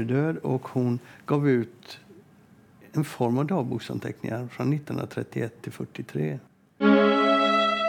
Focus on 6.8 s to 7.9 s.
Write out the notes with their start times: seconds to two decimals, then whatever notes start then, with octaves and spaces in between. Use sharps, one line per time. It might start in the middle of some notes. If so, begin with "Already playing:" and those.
Already playing: G#3 C#4
6.96 E5